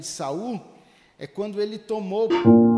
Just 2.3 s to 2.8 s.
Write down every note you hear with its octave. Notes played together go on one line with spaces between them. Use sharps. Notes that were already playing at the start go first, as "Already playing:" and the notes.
Already playing: F4
A#2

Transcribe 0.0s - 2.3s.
de Saul é quando ele tomou